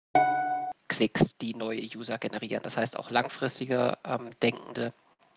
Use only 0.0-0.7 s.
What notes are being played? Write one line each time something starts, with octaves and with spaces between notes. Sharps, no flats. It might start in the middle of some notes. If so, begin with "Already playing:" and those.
F#5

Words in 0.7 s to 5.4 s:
Klicks, die neue User generieren. Das heißt, auch langfristiger ähm, denkende